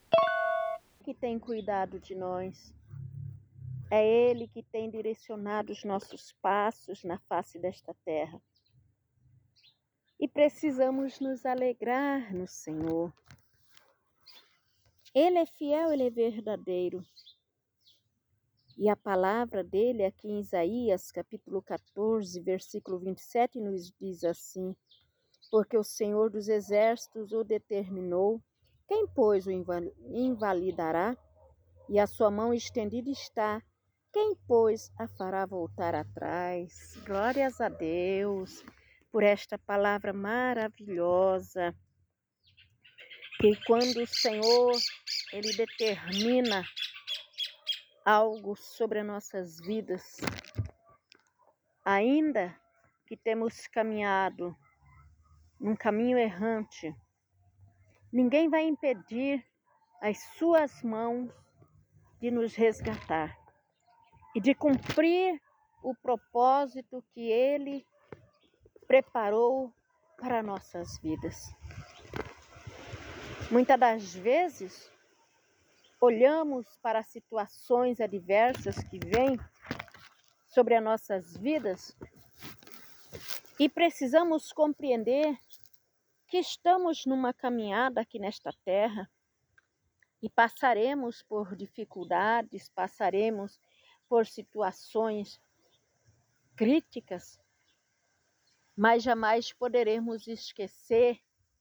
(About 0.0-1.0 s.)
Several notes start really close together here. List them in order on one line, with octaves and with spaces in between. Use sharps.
E5 C#6 F5 F#6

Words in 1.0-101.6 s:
que tem cuidado de nós. É Ele que tem direcionado os nossos passos na face desta terra. E precisamos nos alegrar no Senhor. Ele é fiel, ele é verdadeiro. E a palavra dele aqui em Isaías, capítulo 14, versículo 27, nos diz assim: Porque o Senhor dos exércitos o determinou, quem, pois, o invalidará? E a sua mão estendida está quem, pois, a fará voltar atrás? Glórias a Deus por esta palavra maravilhosa. Que quando o Senhor ele determina algo sobre as nossas vidas, ainda que temos caminhado num caminho errante, ninguém vai impedir as suas mãos de nos resgatar e de cumprir o propósito que Ele preparou para nossas vidas. Muitas das vezes, olhamos para situações adversas que vêm sobre as nossas vidas e precisamos compreender que estamos numa caminhada aqui nesta terra e passaremos por dificuldades, passaremos por situações críticas, mas jamais poderemos esquecer